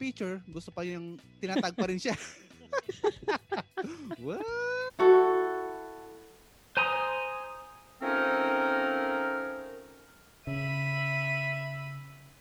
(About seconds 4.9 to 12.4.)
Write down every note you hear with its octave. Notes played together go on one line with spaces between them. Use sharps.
E4 F#4 A4
C5 G#5 A#5 C6 D#6
F3 A3 C4 C#4 D#4 A#4
C#3 E5 B5 D#7